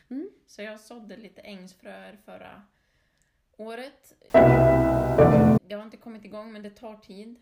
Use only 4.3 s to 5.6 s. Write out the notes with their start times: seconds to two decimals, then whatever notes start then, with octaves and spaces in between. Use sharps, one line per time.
4.34 C2 B2 B3 E5
5.18 F1 E2 D3 A3 D5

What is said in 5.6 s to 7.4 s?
Det har inte kommit igång, men det tar tid.